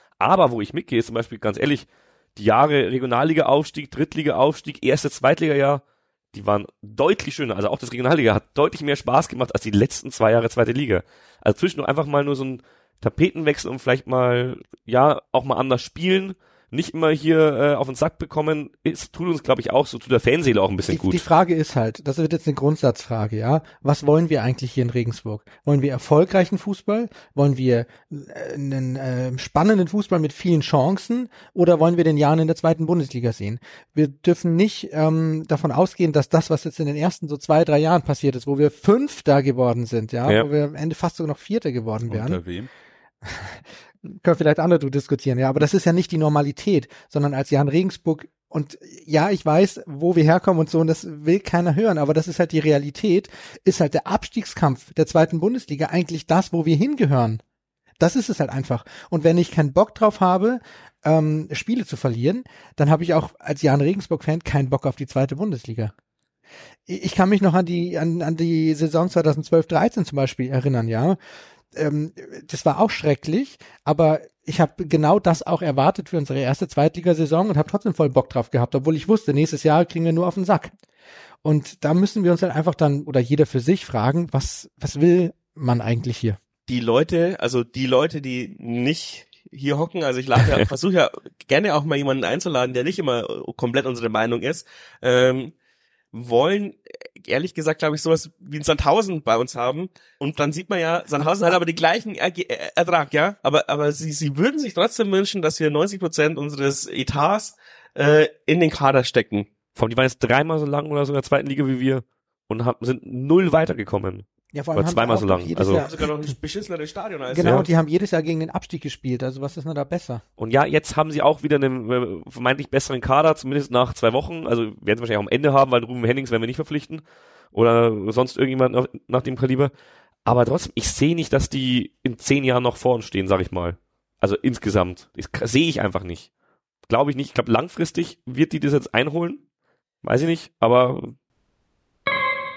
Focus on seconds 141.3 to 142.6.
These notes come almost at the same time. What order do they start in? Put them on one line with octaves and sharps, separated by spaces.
C#5 C6 C5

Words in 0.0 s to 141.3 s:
Aber wo ich mitgehe, ist zum Beispiel ganz ehrlich, die Jahre Regionalliga-Aufstieg, Drittliga-Aufstieg, erste, Zweitliga-Jahr, die waren deutlich schöner. Also auch das Regionalliga hat deutlich mehr Spaß gemacht als die letzten zwei Jahre zweite Liga. Also zwischendurch einfach mal nur so ein Tapetenwechsel und vielleicht mal, ja, auch mal anders spielen. Nicht immer hier äh, auf den Sack bekommen, es tut uns, glaube ich, auch so, tut der Fanseele auch ein bisschen Die, gut. die Frage ist halt, das wird jetzt eine Grundsatzfrage, ja. Was wollen wir eigentlich hier in Regensburg? Wollen wir erfolgreichen Fußball? Wollen wir äh, einen äh, spannenden Fußball mit vielen Chancen? Oder wollen wir den Jahren in der zweiten Bundesliga sehen? Wir dürfen nicht ähm, davon ausgehen, dass das, was jetzt in den ersten so zwei, drei Jahren passiert ist, wo wir Fünfter geworden sind, ja, Ja. wo wir am Ende fast sogar noch Vierter geworden wären, Unter wem? Können vielleicht andere du diskutieren, ja, aber das ist ja nicht die Normalität, sondern als Jan Regensburg und ja, ich weiß, wo wir herkommen und so, und das will keiner hören, aber das ist halt die Realität, ist halt der Abstiegskampf der zweiten Bundesliga eigentlich das, wo wir hingehören. Das ist es halt einfach. Und wenn ich keinen Bock drauf habe, ähm, Spiele zu verlieren, dann habe ich auch als Jan Regensburg-Fan keinen Bock auf die zweite Bundesliga. Ich kann mich noch an die, an, an die Saison 2012-13 zum Beispiel erinnern, ja. Ähm, das war auch schrecklich, aber ich habe genau das auch erwartet für unsere erste Zweitligasaison und habe trotzdem voll Bock drauf gehabt, obwohl ich wusste, nächstes Jahr kriegen wir nur auf den Sack. Und da müssen wir uns halt einfach dann oder jeder für sich fragen, was was will man eigentlich hier? die Leute, also die Leute, die nicht hier hocken, also ich lade ja, versuche ja gerne auch mal jemanden einzuladen, der nicht immer komplett unsere Meinung ist, ähm, wollen ehrlich gesagt, glaube ich, sowas wie ein Sandhausen bei uns haben. Und dann sieht man ja, Sandhausen hat aber den gleichen äh, Ertrag, ja. Aber, aber sie, sie würden sich trotzdem wünschen, dass wir 90 Prozent unseres Etats äh, in den Kader stecken. Allem, die waren jetzt dreimal so lang oder so in der zweiten Liga wie wir und haben, sind null weitergekommen. Ja, vor Oder haben sie zweimal so lang, jedes also- Jahr, Sogar noch ein beschisseneres Stadion als genau, ja. und die haben jedes Jahr gegen den Abstieg gespielt. Also was ist denn da besser? Und ja, jetzt haben sie auch wieder einen äh, vermeintlich besseren Kader, zumindest nach zwei Wochen. Also werden sie wahrscheinlich auch am Ende haben, weil Ruben Hennings werden wir nicht verpflichten. Oder sonst irgendjemand nach, nach dem Kaliber. Aber trotzdem, ich sehe nicht, dass die in zehn Jahren noch vor uns stehen, sag ich mal. Also insgesamt. Das sehe ich einfach nicht. Glaube ich nicht. Ich glaube, langfristig wird die das jetzt einholen. Weiß ich nicht, aber